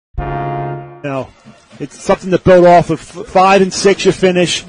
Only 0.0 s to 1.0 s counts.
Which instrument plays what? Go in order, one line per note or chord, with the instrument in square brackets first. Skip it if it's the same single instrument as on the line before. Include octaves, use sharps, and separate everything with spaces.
[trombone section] D2 G#2 F4 [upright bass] C#3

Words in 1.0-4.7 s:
know it's something to build off of. Five and six you finish